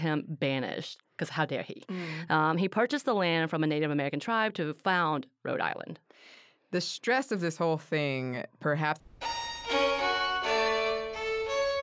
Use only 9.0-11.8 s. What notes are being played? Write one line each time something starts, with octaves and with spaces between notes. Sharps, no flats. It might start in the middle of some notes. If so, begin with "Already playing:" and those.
A#5
C#4 A#4
F#4
A3 D5
A4
C#5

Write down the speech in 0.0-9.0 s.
him banished because how dare he? Um, he purchased the land from a Native American tribe to found Rhode Island. The stress of this whole thing, perhaps